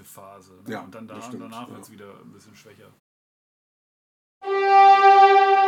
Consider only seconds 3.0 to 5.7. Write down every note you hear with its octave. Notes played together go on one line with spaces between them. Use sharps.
G4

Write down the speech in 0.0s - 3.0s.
Phase. Ne? Ja, und dann da, das stimmt, danach ja. wird es wieder ein bisschen schwächer.